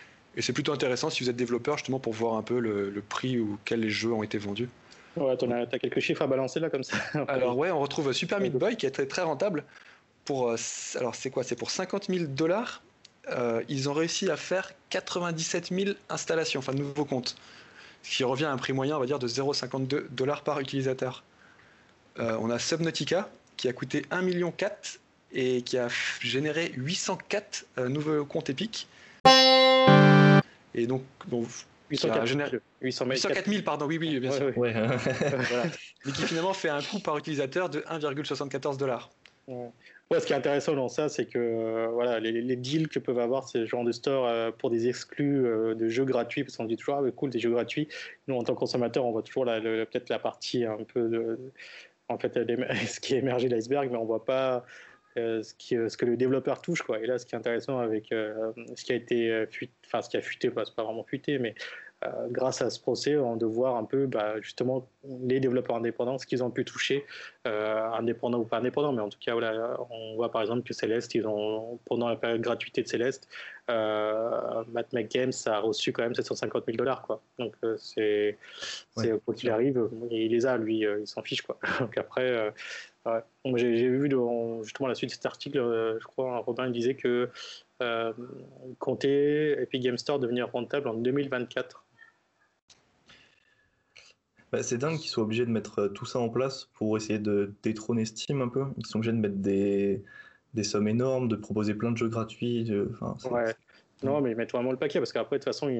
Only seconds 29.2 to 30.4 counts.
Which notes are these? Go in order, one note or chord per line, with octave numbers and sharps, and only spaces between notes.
C4
D3 G3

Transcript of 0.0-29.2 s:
Et c'est plutôt intéressant si vous êtes développeur, justement, pour voir un peu le, prix auquel les jeux ont été vendus. Ouais, tu as, quelques chiffres à balancer là, comme ça. alors, ouais, on retrouve Super Meat Boy qui est très, très rentable. Pour, euh, alors, c'est quoi? C'est pour 50 000 dollars. Euh, ils ont réussi à faire 97 000 installations, enfin, nouveaux comptes. Ce qui revient à un prix moyen, on va dire, de 0,52 dollars par utilisateur. Euh, on a Subnautica qui a coûté 1,4 million et qui a généré 804 nouveaux comptes épiques.